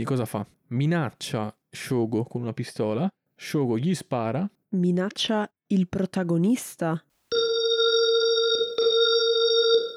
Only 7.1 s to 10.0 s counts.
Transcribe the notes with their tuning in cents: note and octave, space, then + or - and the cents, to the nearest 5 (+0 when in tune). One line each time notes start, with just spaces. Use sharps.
A#4 -10
A#4 -15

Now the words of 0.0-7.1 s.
cosa fa? Minaccia Shogo con una pistola. Shogo gli spara Minaccia il protagonista